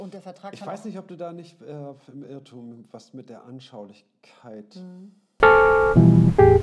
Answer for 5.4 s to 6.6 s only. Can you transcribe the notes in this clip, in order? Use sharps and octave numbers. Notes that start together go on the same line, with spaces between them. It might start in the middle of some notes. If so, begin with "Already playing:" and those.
A4 C5 G#5 C#6 D6 F6
B2 E3 F3 G3
E2 A2 G4 G#4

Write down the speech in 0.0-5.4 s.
und der Vertrag Ich weiß nicht, ob du da nicht äh, im Irrtum was mit der Anschaulichkeit... Mhm